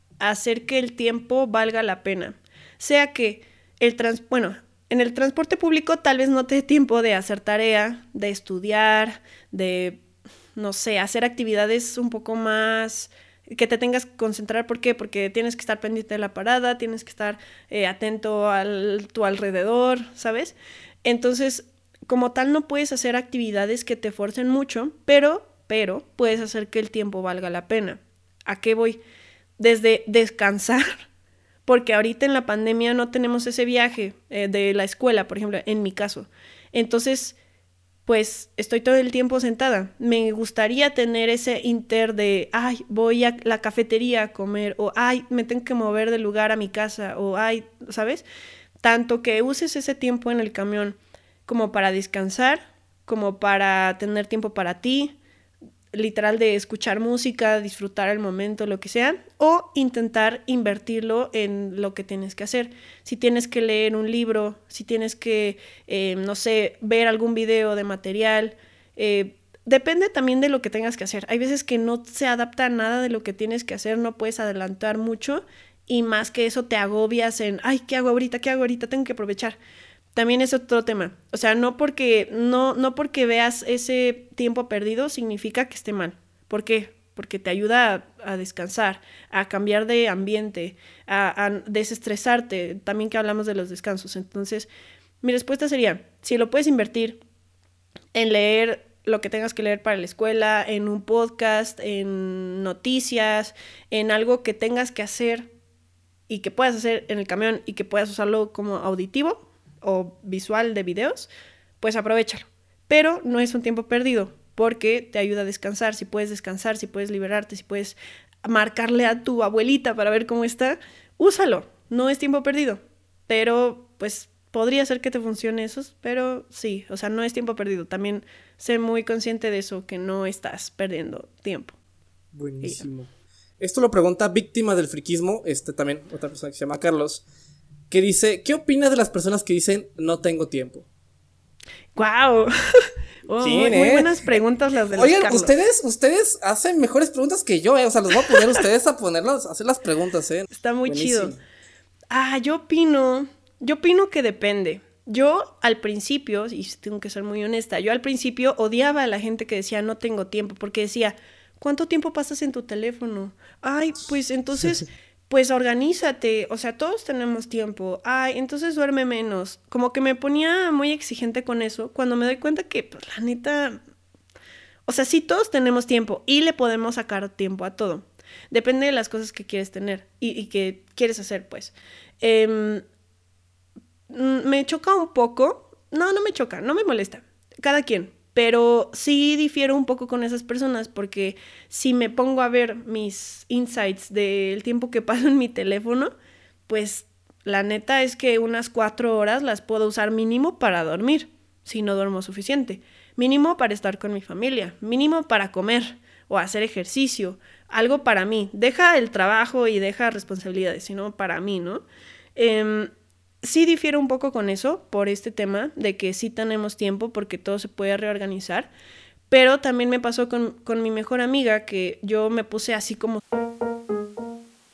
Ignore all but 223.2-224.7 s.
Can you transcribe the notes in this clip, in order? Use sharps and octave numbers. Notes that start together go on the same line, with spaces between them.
A#3 A#4
A#3 A#4
G#3 G#4
A#3 A#4